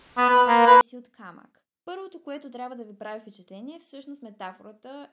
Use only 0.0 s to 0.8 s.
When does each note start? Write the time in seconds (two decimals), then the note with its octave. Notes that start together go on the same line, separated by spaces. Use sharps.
0.17 B3
0.30 B4
0.48 A#3
0.68 B4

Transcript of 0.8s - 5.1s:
си от камък. Първото, което трябва да ви прави впечатление е всъщност метафората